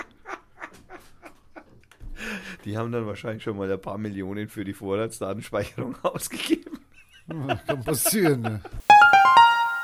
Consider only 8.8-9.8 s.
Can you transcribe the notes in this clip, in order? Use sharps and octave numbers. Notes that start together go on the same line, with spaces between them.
G#5
F6
G5
C6
A#5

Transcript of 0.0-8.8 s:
Die haben dann wahrscheinlich schon mal ein paar Millionen für die Vorratsdatenspeicherung ausgegeben. kann passieren, ne?